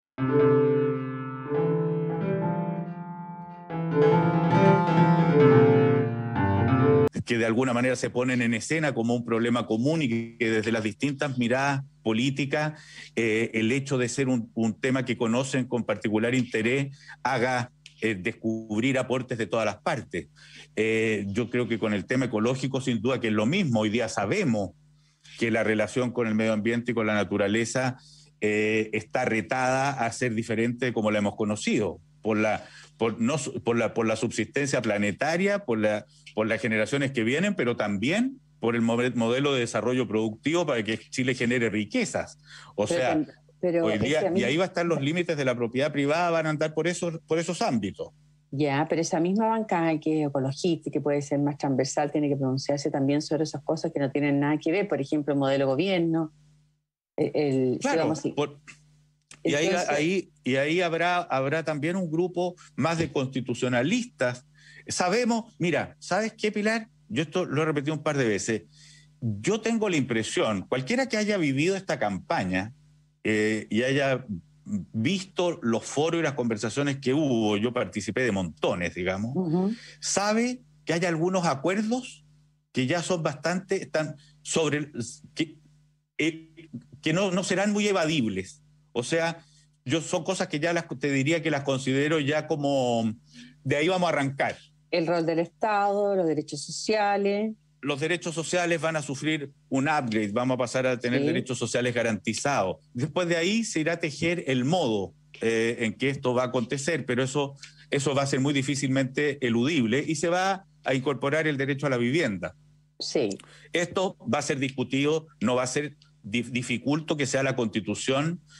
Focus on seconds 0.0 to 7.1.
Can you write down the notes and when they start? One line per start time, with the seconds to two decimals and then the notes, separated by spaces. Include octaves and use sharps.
0.18 C3
0.28 D3
0.39 C3
1.46 D3
1.54 E3
1.64 D3
2.10 E3
2.21 G3
2.31 G3
2.42 F3
3.70 E3
3.91 D3
4.02 E3
4.12 F3
4.23 F3
4.33 E3
4.44 E3
4.51 F3
4.55 G3
4.65 F3
4.87 E3
4.97 F3
5.19 E3
5.29 D3
5.40 C3
5.50 A#2
6.36 G2
6.57 A#2
6.68 C3
6.79 D3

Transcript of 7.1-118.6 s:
que, de alguna manera se ponen en escena como un problema común y que desde las distintas miradas políticas, eh, el hecho de ser un, un tema que conocen con particular interés haga eh, descubrir aportes de todas las partes. Eh, yo creo que con el tema ecológico, sin duda que es lo mismo. Hoy día sabemos que la relación con el medio ambiente y con la naturaleza está retada a ser diferente como la hemos conocido, por la, por, no, por la, por la subsistencia planetaria, por, la, por las generaciones que vienen, pero también por el modelo de desarrollo productivo para que Chile genere riquezas. O sea, y ahí va a estar los límites de la propiedad privada, van a andar por esos, por esos ámbitos. Ya, pero esa misma banca que es ecologista que puede ser más transversal tiene que pronunciarse también sobre esas cosas que no tienen nada que ver, por ejemplo, el modelo gobierno. El, claro, y ahí, ahí, y ahí habrá, habrá también un grupo más de constitucionalistas. Sabemos, mira, ¿sabes qué, Pilar? Yo esto lo he repetido un par de veces. Yo tengo la impresión, cualquiera que haya vivido esta campaña, eh, y haya visto los foros y las conversaciones que hubo, yo participé de montones, digamos, sabe que hay algunos acuerdos que ya son bastante, están sobre, que, eh, que no, no serán muy evadibles. O sea, yo son cosas que ya las, te diría que las considero ya como, de ahí vamos a arrancar. El rol del Estado, los derechos sociales los derechos sociales van a sufrir un upgrade, vamos a pasar a tener derechos sociales garantizados. Después de ahí se irá a tejer el modo eh, en que esto va a acontecer, pero eso, eso va a ser muy difícilmente eludible y se va a incorporar el derecho a la vivienda. Sí. Esto va a ser discutido, no va a ser dificulto que sea la constitución